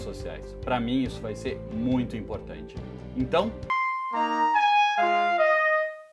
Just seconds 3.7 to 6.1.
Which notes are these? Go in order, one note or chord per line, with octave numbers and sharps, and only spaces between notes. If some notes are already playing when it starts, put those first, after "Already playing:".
Already playing: C6
A#3 D#4 A#5
G#5
G#3 F4 F5
D#5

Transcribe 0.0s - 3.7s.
sociais. Para mim, isso vai ser muito importante. Então,